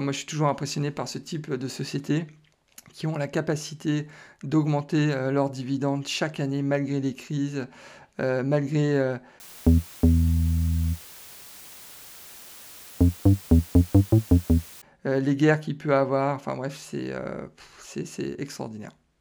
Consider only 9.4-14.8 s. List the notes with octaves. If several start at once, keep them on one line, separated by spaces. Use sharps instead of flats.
E2
E2
F2
G2
E2
F2
G2
A2
F2
E2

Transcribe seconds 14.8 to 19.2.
les guerres qu'il peut avoir. Enfin bref, c'est extraordinaire.